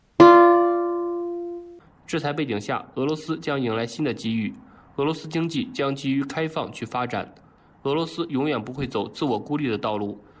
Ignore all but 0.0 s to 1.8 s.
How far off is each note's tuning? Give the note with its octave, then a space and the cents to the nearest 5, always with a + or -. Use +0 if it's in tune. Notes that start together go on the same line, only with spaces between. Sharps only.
F4 -15 D5 +0